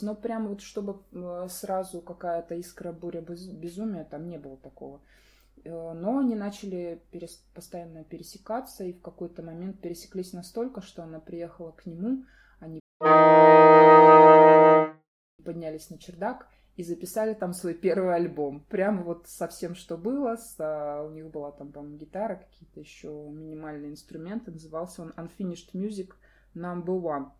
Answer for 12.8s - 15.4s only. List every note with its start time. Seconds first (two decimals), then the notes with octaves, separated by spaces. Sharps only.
13.03 D#3 E3 A#4 D#5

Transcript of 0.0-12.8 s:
но прям вот чтобы э, сразу какая-то искра буря безумия, там не было такого. Э, но они начали перес... постоянно пересекаться, и в какой-то момент пересеклись настолько, что она приехала к нему, они